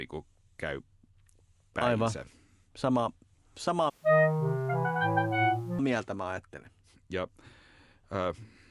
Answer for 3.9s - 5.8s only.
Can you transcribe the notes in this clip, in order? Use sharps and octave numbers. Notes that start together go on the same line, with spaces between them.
D#3 D#5
C3
E3 F5
F#5
F#5
A2 G5
G5
A#2 F#5
F3